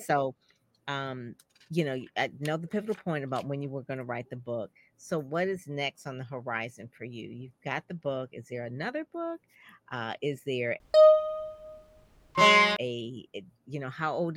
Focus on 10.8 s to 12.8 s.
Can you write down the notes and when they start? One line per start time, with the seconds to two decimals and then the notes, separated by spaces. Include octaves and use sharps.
10.94 D#5
12.38 F#3 G#3 C6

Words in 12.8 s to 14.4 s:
a, you know, how old